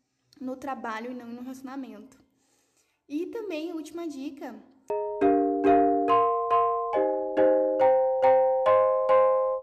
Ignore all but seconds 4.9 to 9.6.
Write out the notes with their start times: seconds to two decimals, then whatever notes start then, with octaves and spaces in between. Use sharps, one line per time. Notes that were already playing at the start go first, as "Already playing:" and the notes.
Already playing: G#4 D#5 A#5
5.21 D4 G4 A#4 F5
5.64 D4 G4 A#4 F5
6.08 A#4 F5 C6
6.51 A#4 F5 C6
6.93 D#4 G4 C5 D#5 G#5
7.37 D#4 G4 C5 D#5 G#5
7.80 C5 G5 A#5
8.23 C5 G5 A#5
8.66 C5 D#5 G#5 C6
9.09 C5 D#5 G#5 C6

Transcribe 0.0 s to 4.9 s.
no trabalho e não no relacionamento. E também, última dica,